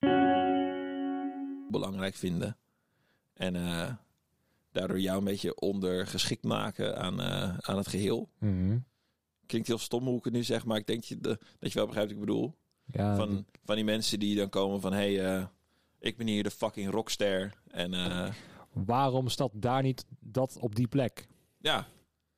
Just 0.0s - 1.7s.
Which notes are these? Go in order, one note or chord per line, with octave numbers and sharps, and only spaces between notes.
C#4 F#4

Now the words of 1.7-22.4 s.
belangrijk vinden. En eh, daardoor jou een beetje ondergeschikt maken aan, aan het geheel. Mhm. Klinkt heel stom hoe ik het nu zeg, maar ik denk je, de, dat je wel begrijpt wat ik bedoel. Ja, Van, van die mensen die dan komen van, hé, hey, ik ben hier de fucking rockster. En eh, waarom staat daar niet dat op die plek? ja.